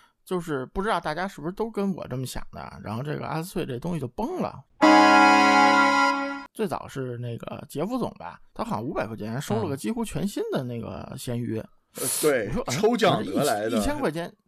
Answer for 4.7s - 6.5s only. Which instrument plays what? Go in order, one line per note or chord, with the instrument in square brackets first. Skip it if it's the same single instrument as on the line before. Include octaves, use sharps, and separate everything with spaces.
[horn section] G#2 F#5 G#5 [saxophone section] C#4 [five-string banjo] D#4 [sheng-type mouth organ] B5 C6 F6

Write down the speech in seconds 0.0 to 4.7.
就是不知道大家是不是都跟我这么想的，然后这个阿斯翠这东西就崩了。